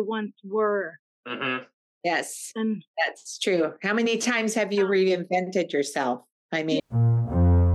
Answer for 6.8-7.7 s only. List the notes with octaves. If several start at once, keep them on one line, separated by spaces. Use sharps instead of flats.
A#2
F2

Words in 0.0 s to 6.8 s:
once were? hmm Yes, And that's true. How many times have you reinvented yourself? I mean,